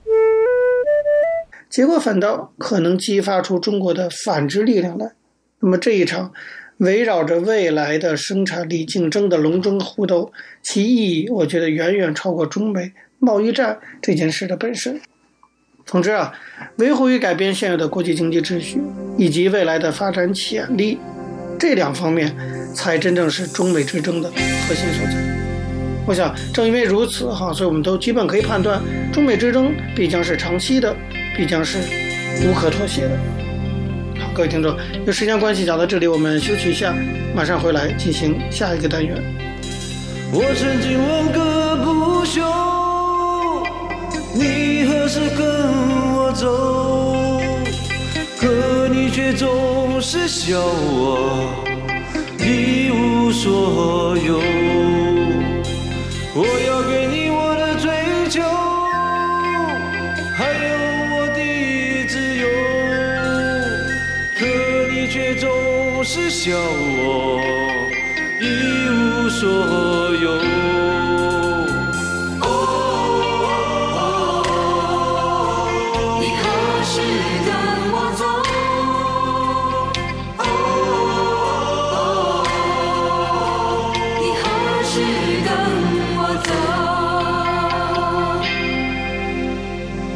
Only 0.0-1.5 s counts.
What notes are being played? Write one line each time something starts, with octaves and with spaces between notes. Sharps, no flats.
A4
B4
D5
D5
E5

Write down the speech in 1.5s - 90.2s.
结果反倒可能激发出中国的反制力量来。那么这一场。围绕着未来的生产力竞争的龙争虎斗，其意义我觉得远远超过中美贸易战这件事的本身。总之啊，维护与改变现有的国际经济秩序以及未来的发展潜力，这两方面才真正是中美之争的核心所在。我想，正因为如此哈，所以我们都基本可以判断，中美之争必将是长期的，必将是无可妥协的。各位听众，由时间关系讲到这里，我们休息一下，马上回来进行下一个单元。我曾经问个不休，你何时跟我走？可你却总是笑我一无所有。我要给你是笑我一无所